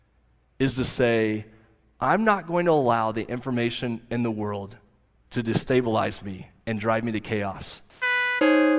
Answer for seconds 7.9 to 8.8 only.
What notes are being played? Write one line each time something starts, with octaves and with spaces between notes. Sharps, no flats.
B4
D#4 G#4 C5 C#5